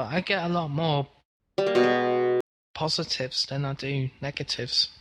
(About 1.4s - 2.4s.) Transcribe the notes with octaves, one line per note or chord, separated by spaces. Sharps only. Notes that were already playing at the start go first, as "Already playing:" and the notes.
G3
A#3
B2
G#3